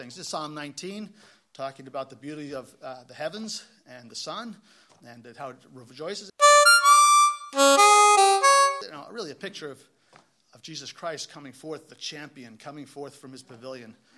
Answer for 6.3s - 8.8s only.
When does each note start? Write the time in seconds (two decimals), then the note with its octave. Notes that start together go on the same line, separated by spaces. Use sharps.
6.42 D5
6.65 F6
6.84 D6
7.56 C#4
7.78 G#4
8.17 G4
8.43 C#5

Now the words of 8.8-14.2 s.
You know, really a picture of, of Jesus Christ coming forth, the champion, coming forth from his pavilion